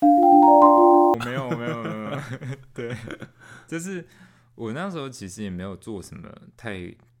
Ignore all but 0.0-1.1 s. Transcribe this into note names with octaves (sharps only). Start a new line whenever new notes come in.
D4 F5
F4
G5
D4
A#5
D5
D4 C6
F4 G5
D4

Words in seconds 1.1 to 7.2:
我没有，没有， 没有，没有对，就是我那时候其实也没有做什么太，